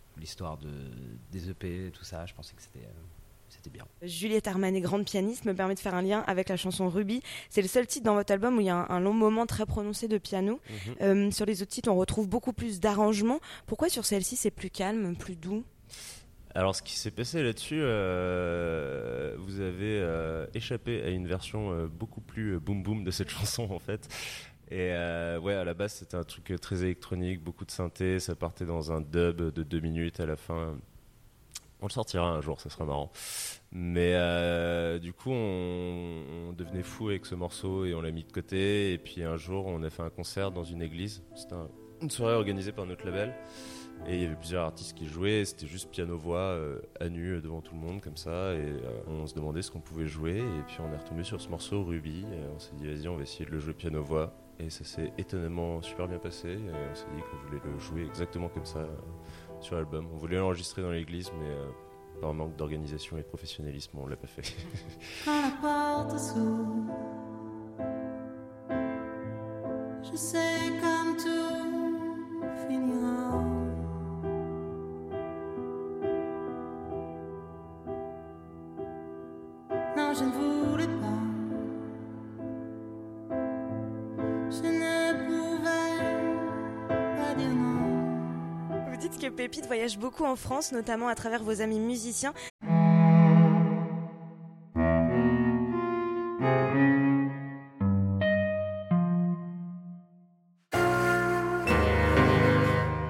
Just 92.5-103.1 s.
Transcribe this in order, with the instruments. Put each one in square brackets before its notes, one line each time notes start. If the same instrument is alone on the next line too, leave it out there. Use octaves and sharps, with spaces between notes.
[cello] E3 G#3
E2
B2 A#3
F4
C3 G#4
C#3
[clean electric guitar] G2
D#5
F3
[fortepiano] B1 F5 [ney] F4
[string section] D#2 [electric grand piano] G#2 E7 [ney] B4
[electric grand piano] G#2 [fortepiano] C3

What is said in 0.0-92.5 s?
l'histoire de, des EP et tout ça. Je pensais que c'était c'était bien. Juliette Armanet, grande pianiste, me permet de faire un lien avec la chanson Ruby. C'est le seul titre dans votre album où il y a un, un long moment très prononcé de piano. Mhm. Sur les autres titres, on retrouve beaucoup plus d'arrangements. Pourquoi sur celle-ci, c'est plus calme, plus doux? Alors, ce qui s'est passé là-dessus, euh, vous avez euh, échappé à une version euh, beaucoup plus euh, boom boom de cette chanson en fait. Et euh, ouais, à la base, c'était un truc euh, très électronique, beaucoup de synthé. Ça partait dans un dub de deux minutes à la fin. On le sortira un jour, ça sera marrant. Mais euh, du coup, on, on devenait fou avec ce morceau et on l'a mis de côté. Et puis un jour, on a fait un concert dans une église. C'était un- une soirée organisée par notre label. Et il y avait plusieurs artistes qui jouaient, c'était juste piano-voix euh, à nu euh, devant tout le monde comme ça, et euh, on se demandait ce qu'on pouvait jouer, et puis on est retombé sur ce morceau Ruby, et on s'est dit vas-y on va essayer de le jouer piano-voix, et ça s'est étonnamment super bien passé, et on s'est dit qu'on voulait le jouer exactement comme ça sur l'album. On voulait l'enregistrer dans l'église, mais par manque d'organisation et de professionnalisme, on l'a pas fait. je sais Pépite voyage beaucoup en France, notamment à travers vos amis musiciens.